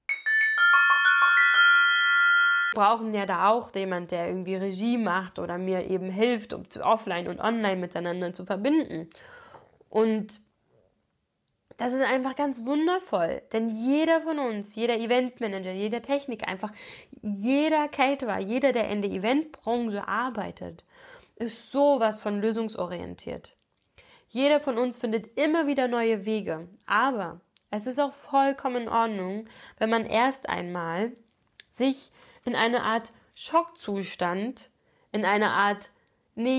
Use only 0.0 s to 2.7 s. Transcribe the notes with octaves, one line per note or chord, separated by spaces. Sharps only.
C#7
A6
C#7
F6
C#6
C#6
F#6
C#6
B6
F6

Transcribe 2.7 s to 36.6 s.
brauchen ja da auch jemand, der irgendwie Regie macht oder mir eben hilft, um offline und online miteinander zu verbinden. Und das ist einfach ganz wundervoll, denn jeder von uns, jeder Eventmanager, jeder Techniker, einfach jeder Caterer, jeder, der in der Eventbranche arbeitet, ist sowas von lösungsorientiert. Jeder von uns findet immer wieder neue Wege, aber es ist auch vollkommen in Ordnung, wenn man erst einmal sich in eine Art Schockzustand, in eine Art, nee,